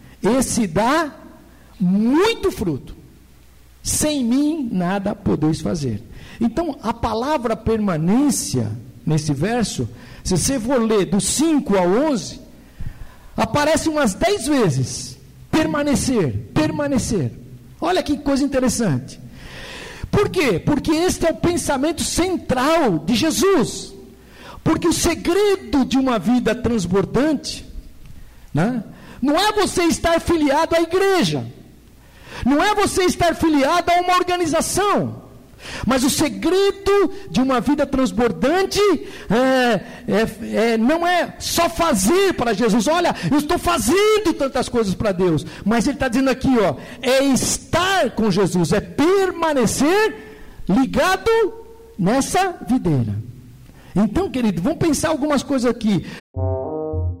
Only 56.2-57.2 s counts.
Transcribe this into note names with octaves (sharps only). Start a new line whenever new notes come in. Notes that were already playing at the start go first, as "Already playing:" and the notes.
F#2 C3
D#3
F2